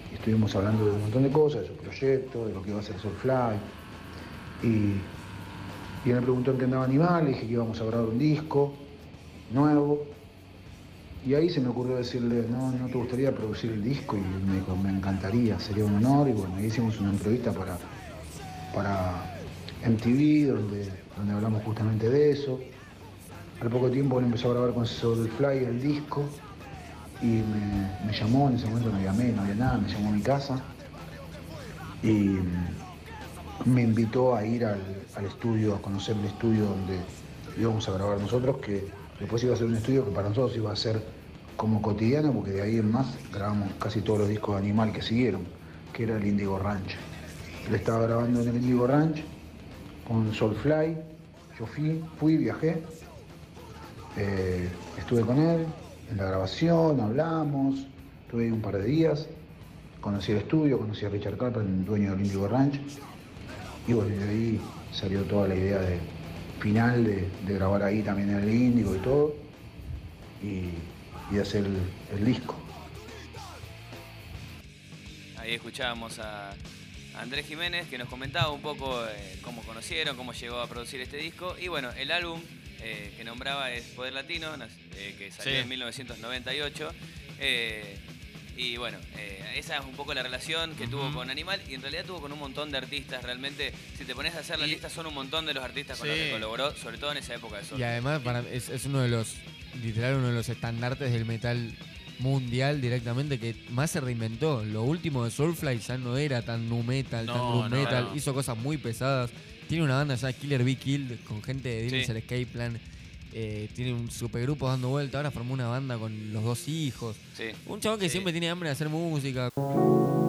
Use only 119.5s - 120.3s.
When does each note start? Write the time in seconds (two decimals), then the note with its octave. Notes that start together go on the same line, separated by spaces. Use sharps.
119.57 C#3
119.73 E3 A3 F#4
119.89 C#3
120.04 E3 A3 F#4